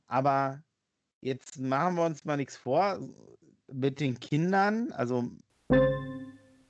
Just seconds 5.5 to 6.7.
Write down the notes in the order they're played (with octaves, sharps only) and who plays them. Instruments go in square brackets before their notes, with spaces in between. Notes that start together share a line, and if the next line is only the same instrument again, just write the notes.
[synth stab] G#1 C#3 C4 C5 A6